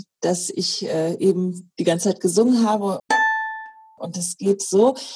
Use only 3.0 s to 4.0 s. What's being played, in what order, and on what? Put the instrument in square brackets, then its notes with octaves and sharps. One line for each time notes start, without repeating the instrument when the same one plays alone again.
[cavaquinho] A5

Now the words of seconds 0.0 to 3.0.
das ich äh, eben die ganze Zeit gesungen habe.